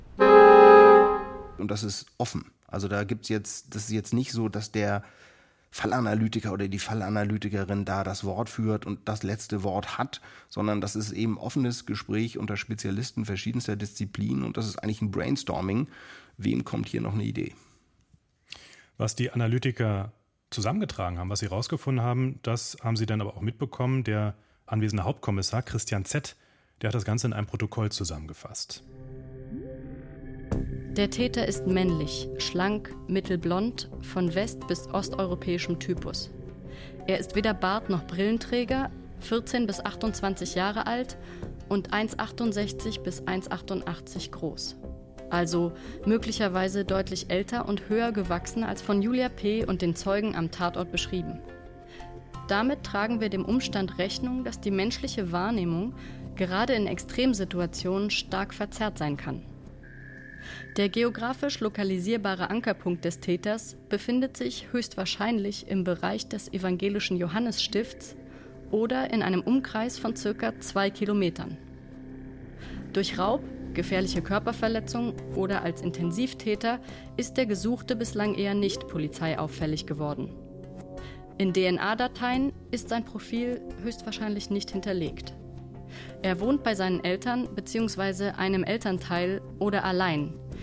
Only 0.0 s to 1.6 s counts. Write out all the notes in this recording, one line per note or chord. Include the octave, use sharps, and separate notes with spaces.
G3 A3 C4 G#4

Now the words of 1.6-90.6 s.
Und das ist offen. Also da gibt's jetzt, das ist jetzt nicht so, dass der Fallanalytiker oder die Fallanalytikerin da das Wort führt und das letzte Wort hat, sondern das ist eben offenes Gespräch unter Spezialisten verschiedenster Disziplinen und das ist eigentlich ein Brainstorming. Wem kommt hier noch eine Idee? Was die Analytiker zusammengetragen haben, was sie herausgefunden haben, das haben sie dann aber auch mitbekommen. Der anwesende Hauptkommissar Christian Z., der hat das Ganze in einem Protokoll zusammengefasst. Der Täter ist männlich, schlank, mittelblond, von west- bis osteuropäischem Typus. Er ist weder Bart noch Brillenträger, 14 bis 28 Jahre alt und 1,68 bis 1,88 groß. Also möglicherweise deutlich älter und höher gewachsen als von Julia P. und den Zeugen am Tatort beschrieben. Damit tragen wir dem Umstand Rechnung, dass die menschliche Wahrnehmung gerade in Extremsituationen stark verzerrt sein kann. Der geografisch lokalisierbare Ankerpunkt des Täters befindet sich höchstwahrscheinlich im Bereich des evangelischen Johannesstifts oder in einem Umkreis von circa zwei Kilometern. Durch Raub, gefährliche Körperverletzung oder als Intensivtäter ist der Gesuchte bislang eher nicht polizeiauffällig geworden. In DNA-Dateien ist sein Profil höchstwahrscheinlich nicht hinterlegt. Er wohnt bei seinen Eltern bzw. einem Elternteil oder allein,